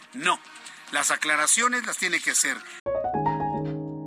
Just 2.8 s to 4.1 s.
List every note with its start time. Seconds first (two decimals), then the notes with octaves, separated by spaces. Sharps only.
2.86 C#5
2.95 D#5
3.04 F#5
3.13 D#3 G#3 C#4 G#5
3.26 A#5
3.40 G#5
3.53 D#3 G#3 C#4